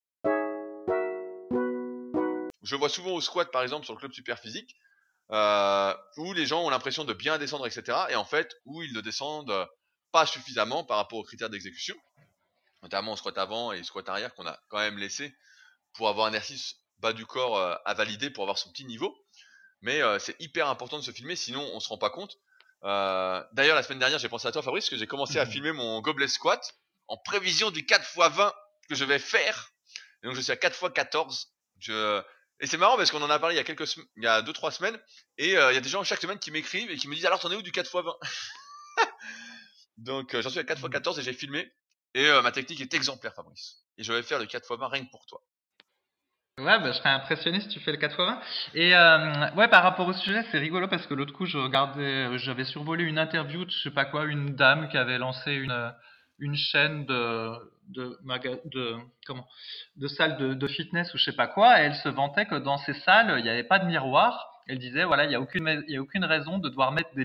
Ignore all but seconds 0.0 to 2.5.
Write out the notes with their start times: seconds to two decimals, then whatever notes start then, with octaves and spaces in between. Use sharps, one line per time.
0.25 D#4 G#4 C#5 E5
0.88 F#4 A#4 E5
1.51 B3 F#4 B4
2.14 D#4 F#4 B4 F#5